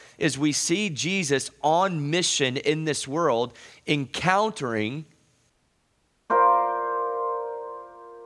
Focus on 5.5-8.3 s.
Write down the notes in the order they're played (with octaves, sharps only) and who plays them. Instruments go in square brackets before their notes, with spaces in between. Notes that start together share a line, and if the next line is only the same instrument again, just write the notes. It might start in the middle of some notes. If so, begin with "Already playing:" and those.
[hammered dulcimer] F4 A#4 C5 D5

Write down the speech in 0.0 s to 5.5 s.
is we see Jesus on mission in this world, encountering